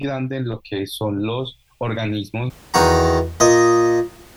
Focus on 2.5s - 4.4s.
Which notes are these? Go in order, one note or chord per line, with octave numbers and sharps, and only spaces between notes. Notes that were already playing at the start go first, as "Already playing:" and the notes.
E2 D#3 F#4 A#5
A#2 D#5